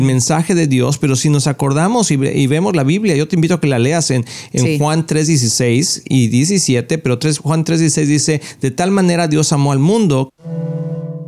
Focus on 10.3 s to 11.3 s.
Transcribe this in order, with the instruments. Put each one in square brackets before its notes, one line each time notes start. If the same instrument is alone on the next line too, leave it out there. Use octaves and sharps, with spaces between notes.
[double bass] D3 E3